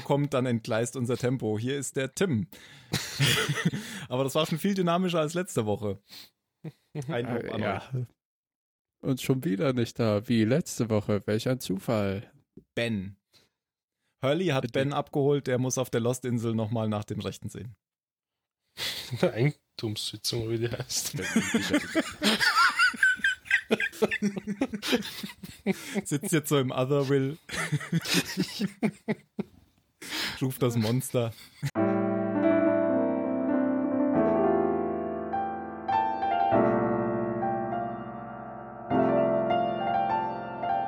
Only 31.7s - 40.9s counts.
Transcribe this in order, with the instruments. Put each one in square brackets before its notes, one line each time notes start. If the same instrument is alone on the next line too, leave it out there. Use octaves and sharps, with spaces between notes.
[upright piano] A2 G3 E4
D4
E4
D4
E4
D4
C4
A#3
C4
D4
C4
D4
C4
D4
E2 E3 A3 E4
A4
G4
F4
G5
G5
A5
G5
F5
G5
C2 A#2 A3 E5
G5
F5
C2 C3 F3 A3 F5
E5
D5
E5
F5
G5
F5
G5
A5
F5
G5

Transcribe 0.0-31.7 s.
kommt, dann entgleist unser Tempo. Hier ist der Tim. Aber das war schon viel dynamischer als letzte Woche. Ein Lob an euch. ja. Und schon wieder nicht da, wie letzte Woche. Welch ein Zufall. Ben. Hurley hat Bitte. Ben abgeholt, der muss auf der Lost-Insel nochmal nach dem Rechten sehen. Eigentumssitzung, wie die heißt. Sitzt jetzt so im Other Will. Ruft das Monster.